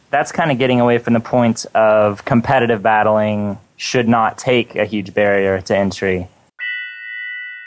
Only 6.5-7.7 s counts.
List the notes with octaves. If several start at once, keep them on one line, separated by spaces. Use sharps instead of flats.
F#6 A#6 B6 E7 F#7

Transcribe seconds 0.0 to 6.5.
That's kind of getting away from the point of competitive battling should not take a huge barrier to entry.